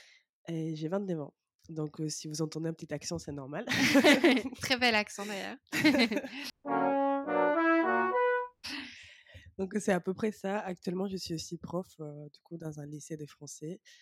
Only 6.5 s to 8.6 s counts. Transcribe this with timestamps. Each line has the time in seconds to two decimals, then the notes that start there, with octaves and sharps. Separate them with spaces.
6.66 D3 F#3 A#3 C#4
7.25 B2 F#3 A#3 D4
7.55 E4
7.83 A#2 A#3 F#4
8.12 B4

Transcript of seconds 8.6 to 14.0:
Donc, c'est à peu près ça. Actuellement, je suis aussi prof du coup dans un lycée des Français.